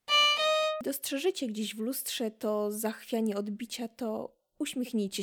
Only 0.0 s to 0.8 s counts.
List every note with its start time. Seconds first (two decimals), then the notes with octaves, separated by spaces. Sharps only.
0.09 D5
0.39 D#5